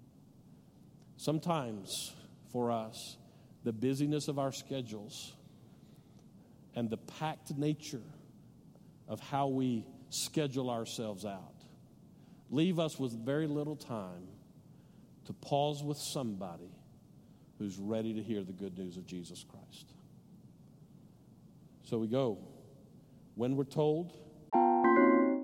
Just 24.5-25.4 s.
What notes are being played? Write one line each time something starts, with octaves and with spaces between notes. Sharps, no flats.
B3 F4 F5 G5 A5 A#5
A#3 C#4 F4 C6 G6 B6
C4 D#4 F#4 C#5 F#6 C7